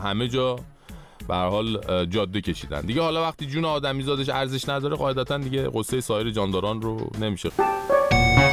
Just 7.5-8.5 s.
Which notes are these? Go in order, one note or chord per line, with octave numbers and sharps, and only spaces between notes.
G4 A5
C#5 D5
E1 A#2 F#5
C#3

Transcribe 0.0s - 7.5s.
همه جا به حال جاده کشیدن. دیگه حالا وقتی جون آدمی زادش ارزش نداره قاعدتا دیگه قصه سایر جانداران رو نمیشه